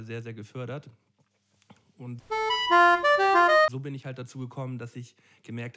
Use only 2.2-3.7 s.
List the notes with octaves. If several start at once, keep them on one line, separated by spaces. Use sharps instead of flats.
A4
B5
F4
D5
G4
F4
D#5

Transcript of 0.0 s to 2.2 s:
sehr, sehr gefördert. und